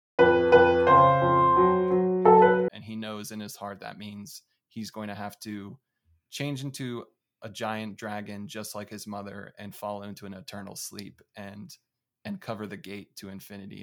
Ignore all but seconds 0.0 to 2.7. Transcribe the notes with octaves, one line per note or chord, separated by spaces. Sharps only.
F2 B4
F2 B4
C#3 C5
F2
F#3
F#3
F#3 A4
B4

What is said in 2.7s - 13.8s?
and he knows in his heart that means he's going to have to change into a giant dragon just like his mother and fall into an eternal sleep and and cover the gate to infinity